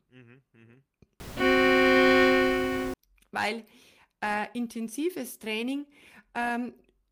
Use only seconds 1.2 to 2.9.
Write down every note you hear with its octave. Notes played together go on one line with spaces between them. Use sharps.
C4 F#4